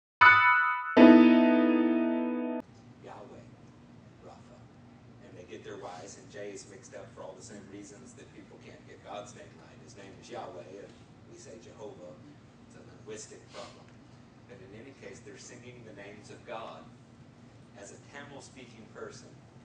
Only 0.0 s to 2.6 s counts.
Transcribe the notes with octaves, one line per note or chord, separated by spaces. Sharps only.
B5 D#6 E6 F#6 A6 C#7
B3 D#4 E4 A4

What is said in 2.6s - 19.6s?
Yahweh Rapha. And they get their Y's and J's mixed up for all the same reasons that people can't get God's name right. His name is Yahweh, and we say Jehovah. It's a linguistic problem. But in any case, they're singing the names of God as a Tamil speaking person,